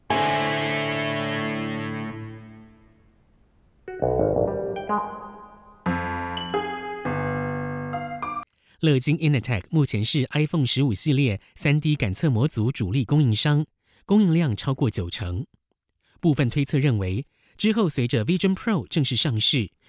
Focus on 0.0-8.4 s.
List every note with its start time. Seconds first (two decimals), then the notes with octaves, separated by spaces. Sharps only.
0.10 A2 D3 E4 C5 G#5
3.88 F#4
4.02 B1
4.19 G#1
4.36 A#1
4.48 G3
4.76 G5
4.89 G#3
5.86 F2
6.37 F#7
6.54 G#4
7.05 G1
7.93 F5
8.22 D6